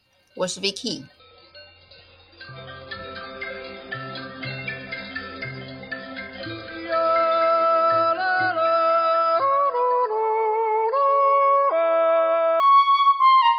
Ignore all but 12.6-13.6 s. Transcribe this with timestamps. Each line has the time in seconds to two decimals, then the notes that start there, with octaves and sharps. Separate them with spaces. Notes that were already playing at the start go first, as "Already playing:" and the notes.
Already playing: C#6
13.19 C6
13.42 A#5